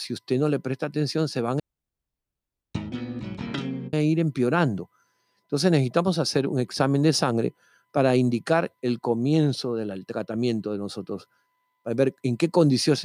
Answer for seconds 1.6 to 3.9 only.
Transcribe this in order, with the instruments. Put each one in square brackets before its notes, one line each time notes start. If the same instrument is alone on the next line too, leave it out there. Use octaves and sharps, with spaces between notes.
[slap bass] D#2 G#2
D2 A#2 B3
B1 G#2 F#3
D1 C2 F#2 A#3
C3 F#3 A#3 C4